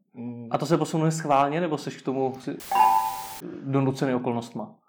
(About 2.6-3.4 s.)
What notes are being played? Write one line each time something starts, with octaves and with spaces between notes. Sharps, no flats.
G5 A5 B5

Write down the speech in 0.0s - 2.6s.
Mm. A to se posunuje schválně, nebo jsi k tomu